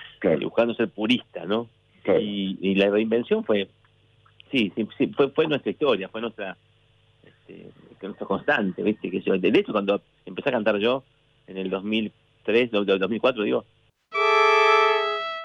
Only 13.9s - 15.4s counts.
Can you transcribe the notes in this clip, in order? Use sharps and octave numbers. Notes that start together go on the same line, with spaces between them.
G#4 A4 E5 D6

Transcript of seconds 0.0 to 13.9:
buscando ser puristas, ¿no? Y, la reinvención fue, sí, sí, fue, fue nuestra historia, fue nuestra, este, constante, ¿viste? Que yo, de hecho, cuando empecé a cantar yo, en el 2003, 2004, digo,